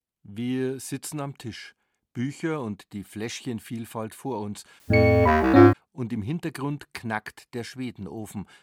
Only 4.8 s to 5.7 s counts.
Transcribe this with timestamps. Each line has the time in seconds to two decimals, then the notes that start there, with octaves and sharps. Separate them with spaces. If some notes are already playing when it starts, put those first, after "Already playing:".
4.90 F2 A2 C#7
5.25 D#2 B5
5.42 C2
5.54 G#2 C#4 F4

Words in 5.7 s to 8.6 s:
und im Hintergrund knackt der Schwedenofen.